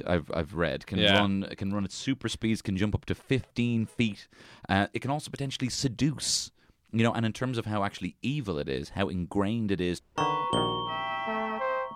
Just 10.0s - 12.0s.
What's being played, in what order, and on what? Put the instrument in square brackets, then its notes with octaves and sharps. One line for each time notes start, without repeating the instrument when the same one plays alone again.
[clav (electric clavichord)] D3 D#3 [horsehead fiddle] B4 [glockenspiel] A#5 C#6
[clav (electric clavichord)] A#1 D#3 [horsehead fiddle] F#4 [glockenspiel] G7
[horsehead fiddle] E5 G5
[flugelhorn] A3
C5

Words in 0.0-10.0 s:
I've I've read can Yeah. run it can run at super speeds. Can jump up to fifteen feet. Uh, it can also potentially seduce. You know, and in terms of how actually evil it is, how ingrained it is